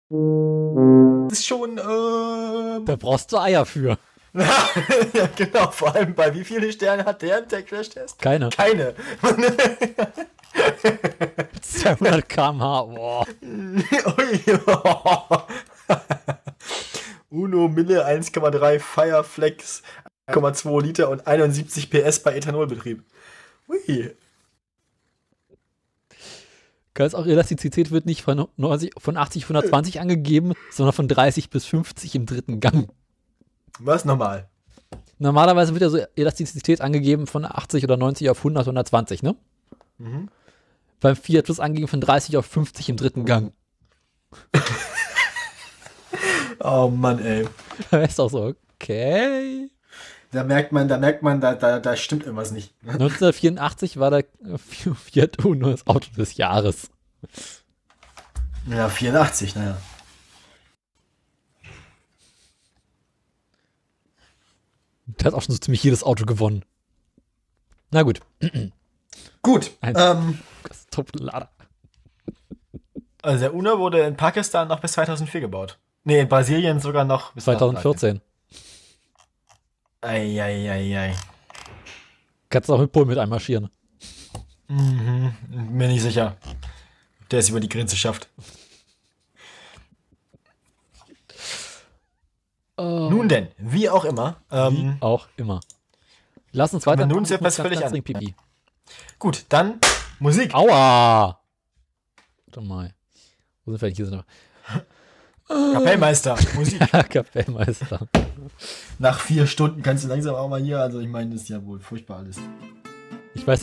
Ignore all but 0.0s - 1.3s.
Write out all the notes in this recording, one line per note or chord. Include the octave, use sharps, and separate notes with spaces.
D#3
C3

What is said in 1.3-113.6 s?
ist schon, äh, Da brauchst du Eier für. ja, genau, vor allem bei wie viele Sterne hat der der Crash-Test? Keine. Keine. 200 km/h. Boah. Uno Mille 1,3 Fireflex 1,2 Liter und 71 PS bei Ethanolbetrieb. Ui. Ganz auch Elastizität wird nicht von, 90, von 80 auf 120 angegeben, sondern von 30 bis 50 im dritten Gang. Was nochmal? Normalerweise wird ja so Elastizität angegeben von 80 oder 90 auf 100, 120, ne? Beim Fiat es angegeben von 30 auf 50 im dritten Gang. Oh Mann, ey. Da ist auch so, okay. Da merkt man, da merkt man, da, da, da stimmt irgendwas nicht. 1984 war der Fiat Uno das Auto des Jahres. Ja, 84, naja. Der hat auch schon so ziemlich jedes Auto gewonnen. Na gut, Gut. Ein- Ähm, das ist Top-Lader. Also der Uno wurde in Pakistan noch bis 2004 gebaut. Nee, in Brasilien sogar noch bis 2014. Eieiei. Kannst du auch mit Polen mit einmarschieren. Mir nicht sicher. Der es über die Grenze schafft. Nun denn, wie auch immer. Ähm, Auch immer. Lass uns weiter. Nun etwas ganz, völlig ganz an- Pipi. gut, dann Musik. Aua! Warte mal. Wo sind wir denn? Hier sind Kapellmeister. Musik. wir. Kapellmeister. Nach vier Stunden kannst du langsam auch mal hier. Also ich meine, das ist ja wohl furchtbar alles. Ich weiß